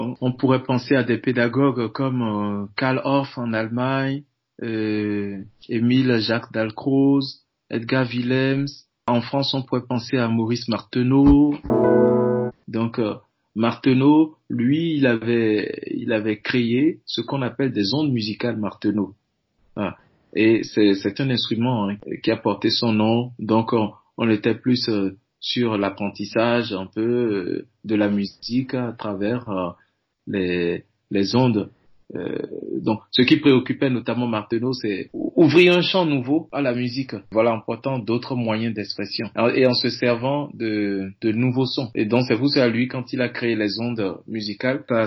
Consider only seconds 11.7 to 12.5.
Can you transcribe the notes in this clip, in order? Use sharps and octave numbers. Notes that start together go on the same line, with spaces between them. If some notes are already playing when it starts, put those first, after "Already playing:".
Already playing: B2 A3 E4
B4